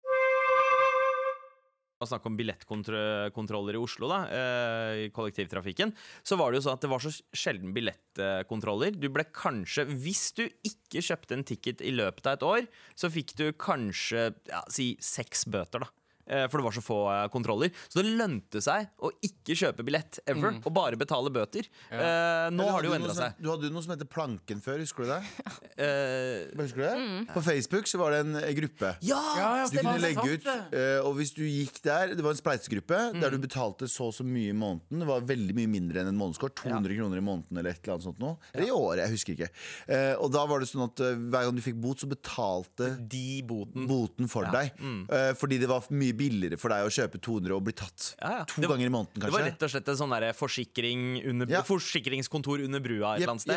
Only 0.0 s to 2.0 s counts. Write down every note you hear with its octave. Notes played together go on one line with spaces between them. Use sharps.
C5 D6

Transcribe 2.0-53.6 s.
var snakk om billettkontroller i Oslo, da, eh, i kollektivtrafikken, så var det jo sånn at det var så sjelden billettkontroller. Du ble kanskje, hvis du ikke kjøpte en ticket i løpet av et år, så fikk du kanskje ja, si seks bøter, da. Eh, For det var så få eh, kontroller. Så det lønte seg å ikke kjøpe billett ever, og bare betale bøter. Ja. nå har det jo endra seg. Du hadde jo noe som heter Planken før, husker du det? Eh, Husker du det? På Facebook så var det en eh, gruppe. ja! Du kunne legge ut, eh, og hvis du gikk der Det var en spleisegruppe der Mm. du betalte så og så mye i måneden. Det var veldig mye mindre enn en månedskort. 200 kroner i måneden eller et eller annet sånt noe. Eller i året, jeg husker ikke. Eh, og da var det sånn at eh, hver gang du fikk bot, så betalte De boten. boten for deg. Eh, fordi det var mye billigere for deg å kjøpe 200 og bli tatt Ja, ja. to var- ganger i måneden, kanskje. Det var rett og slett en sånn forsikring under, Ja. forsikringskontor under brua et eller annet sted.